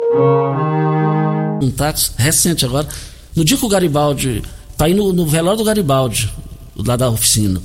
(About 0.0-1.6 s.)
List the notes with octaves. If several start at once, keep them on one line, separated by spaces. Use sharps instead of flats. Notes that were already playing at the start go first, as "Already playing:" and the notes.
Already playing: A#4
C#3
D#3 G4
G#3